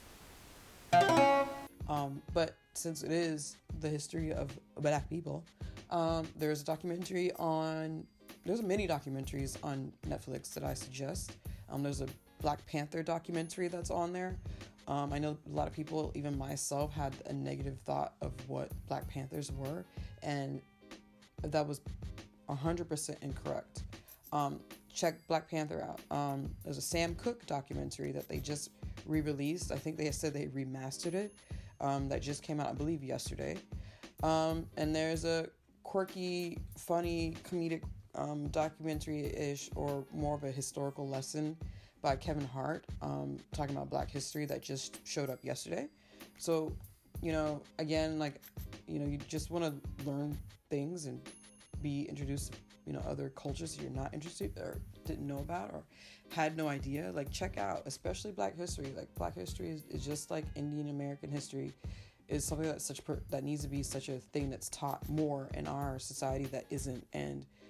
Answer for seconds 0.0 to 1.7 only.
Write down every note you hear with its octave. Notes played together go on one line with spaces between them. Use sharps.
F3
G4
E4
C#4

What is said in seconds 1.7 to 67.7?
Um, but since it is the history of black people, um, there's a documentary on, there's many documentaries on Netflix that I suggest. Um, there's a Black Panther documentary that's on there. Um, I know a lot of people, even myself, had a negative thought of what Black Panthers were, and that was 100% incorrect. Um, check Black Panther out. Um, there's a Sam Cooke documentary that they just re released. I think they said they remastered it um, that just came out, I believe, yesterday. Um, and there's a quirky, funny, comedic um, documentary ish or more of a historical lesson by Kevin Hart um, talking about black history that just showed up yesterday. So, you know, again, like, you know, you just want to learn things and be introduced you know, other cultures you're not interested or didn't know about or had no idea. Like, check out, especially black history. Like, black history is, is just like Indian American history is something that's such per, that needs to be such a thing that's taught more in our society that isn't and